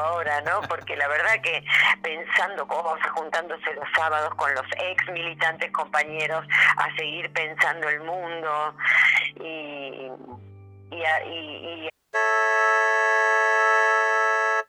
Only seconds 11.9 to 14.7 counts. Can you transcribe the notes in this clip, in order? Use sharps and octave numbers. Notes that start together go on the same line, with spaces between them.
A4 C#5 E5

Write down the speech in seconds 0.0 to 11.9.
ahora, ¿no? Porque la verdad que pensando cómo juntándose los sábados con los ex militantes compañeros a seguir pensando el mundo y, y,